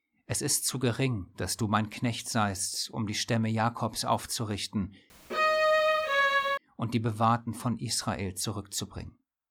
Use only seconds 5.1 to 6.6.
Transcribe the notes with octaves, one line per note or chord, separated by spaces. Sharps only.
D#5
C#5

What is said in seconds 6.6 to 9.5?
und die Bewahrten von Israel zurückzubringen.